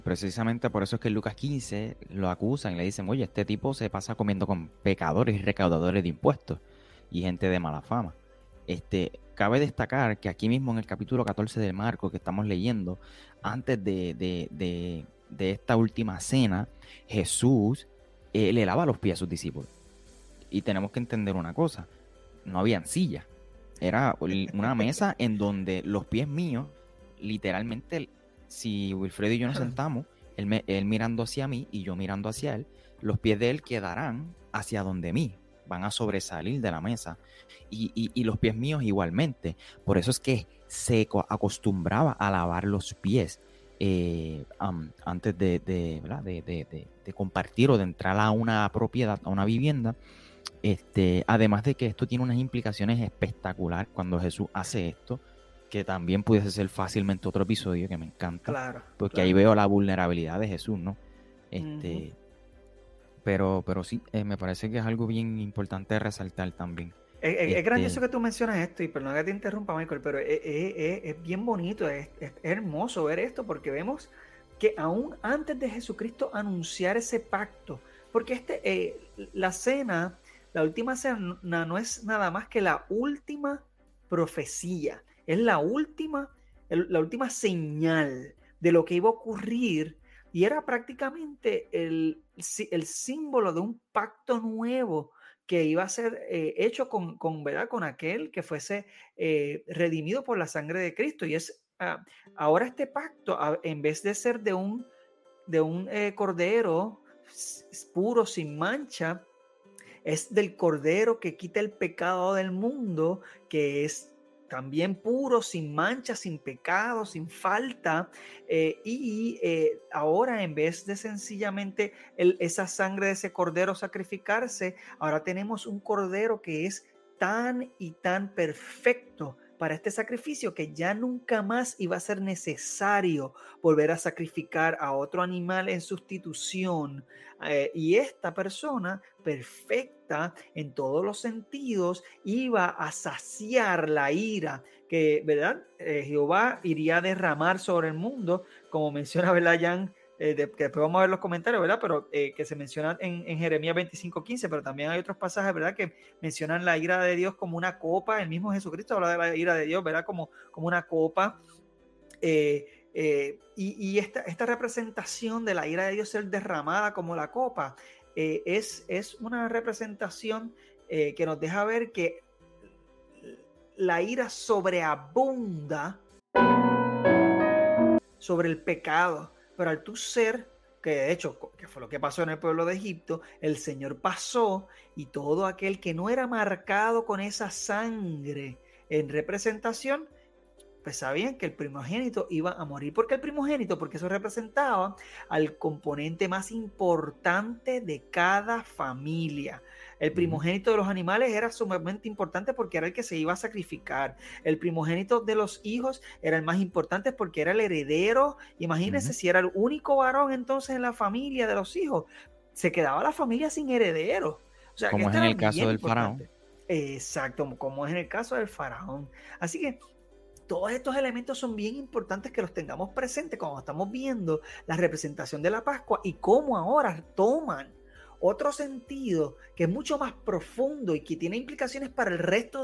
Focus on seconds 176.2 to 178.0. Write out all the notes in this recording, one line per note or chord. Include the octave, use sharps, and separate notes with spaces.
B2 F#3 A#3 C#4 B4
G#2 F#3 C#4 E4 C#5
D#5
A#2 A#3 E4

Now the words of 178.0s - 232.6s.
sobre el pecado, pero al tú ser que de hecho, que fue lo que pasó en el pueblo de Egipto, el Señor pasó y todo aquel que no era marcado con esa sangre en representación, pues sabían que el primogénito iba a morir. ¿Por qué el primogénito? Porque eso representaba al componente más importante de cada familia. El primogénito de los animales era sumamente importante porque era el que se iba a sacrificar. El primogénito de los hijos era el más importante porque era el heredero. Imagínense si era el único varón entonces en la familia de los hijos. Se quedaba la familia sin heredero. O sea, como es en el caso del faraón. Exacto, como es en el caso del faraón. Así que todos estos elementos son bien importantes que los tengamos presentes cuando estamos viendo la representación de la Pascua y cómo ahora toman otro sentido que es mucho más profundo y que tiene implicaciones para el resto